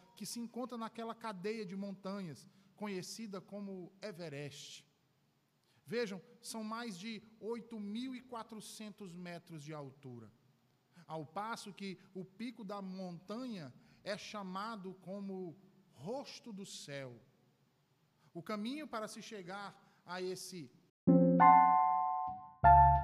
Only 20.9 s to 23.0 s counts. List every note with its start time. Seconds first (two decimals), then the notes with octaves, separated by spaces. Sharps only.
21.07 F3 C4 C#4
21.40 F#5 A5 C6
22.63 C#2 F5 A5